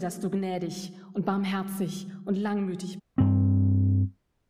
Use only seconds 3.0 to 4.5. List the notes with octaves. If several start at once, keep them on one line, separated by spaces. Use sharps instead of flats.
G2 C4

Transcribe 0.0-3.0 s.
dass du gnädig und barmherzig und langmütig